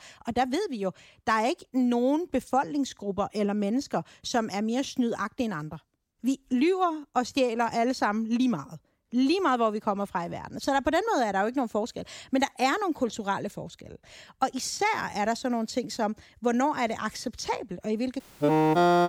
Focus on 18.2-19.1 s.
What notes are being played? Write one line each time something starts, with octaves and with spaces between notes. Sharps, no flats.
D3
D#3
F3